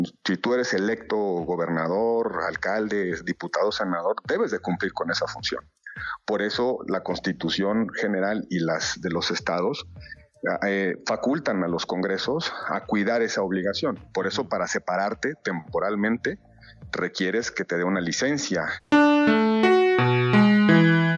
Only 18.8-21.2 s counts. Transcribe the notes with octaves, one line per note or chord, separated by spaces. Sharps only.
D4
A3
F#4
B2
G#3
E3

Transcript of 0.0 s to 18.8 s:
si tú eres electo gobernador, alcalde, diputado, senador, debes de cumplir con esa función. Por eso la Constitución General y las de los estados eh, facultan a los congresos a cuidar esa obligación. Por eso, para separarte temporalmente, requieres que te dé una licencia